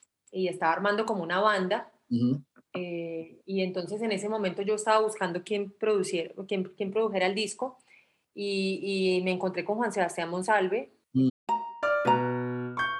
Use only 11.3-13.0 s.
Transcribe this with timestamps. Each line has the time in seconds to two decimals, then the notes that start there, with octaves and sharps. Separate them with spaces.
11.49 A#5
11.83 D5 F6
12.05 B2 B4 A#5
12.77 C#6 G6